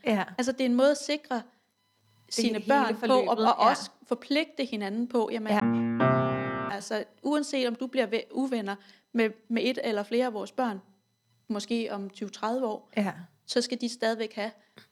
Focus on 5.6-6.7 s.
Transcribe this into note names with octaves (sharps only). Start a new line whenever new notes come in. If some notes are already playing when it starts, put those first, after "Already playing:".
A#2
C3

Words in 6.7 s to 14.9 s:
altså, uanset om du bliver uvenner med, med et eller flere af vores børn, måske om 20-30 år, ja. så skal de stadigvæk have,